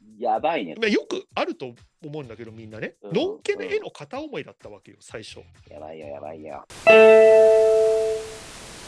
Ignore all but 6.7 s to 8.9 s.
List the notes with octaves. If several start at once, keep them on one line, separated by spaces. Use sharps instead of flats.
A4 E5